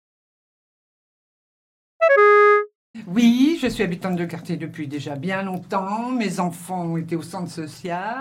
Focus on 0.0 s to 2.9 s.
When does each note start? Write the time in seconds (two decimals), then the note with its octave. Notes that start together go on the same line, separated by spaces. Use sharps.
2.02 E5
2.09 C#5
2.17 G#4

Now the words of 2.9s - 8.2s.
Oui, je suis habitante de quartier depuis déjà bien longtemps. Mes enfants ont été au centre social.